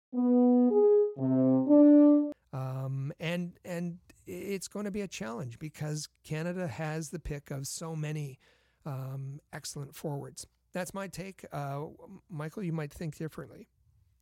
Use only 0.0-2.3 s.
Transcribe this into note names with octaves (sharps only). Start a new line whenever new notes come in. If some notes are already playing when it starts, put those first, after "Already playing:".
B3
G#4
C3
D4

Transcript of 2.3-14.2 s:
Um, and and it's going to be a challenge because Canada has the pick of so many um, excellent forwards. That's my take. Uh, Michael, you might think differently.